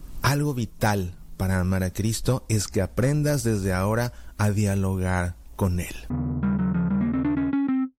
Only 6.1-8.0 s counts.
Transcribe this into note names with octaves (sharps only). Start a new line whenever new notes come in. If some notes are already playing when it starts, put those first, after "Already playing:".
Already playing: D#2 C#3 B3
G3
F#3
F3
G3
A#3
C4
D4
C#4
C#4
C4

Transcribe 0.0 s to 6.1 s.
algo vital para amar a Cristo es que aprendas desde ahora a dialogar con Él.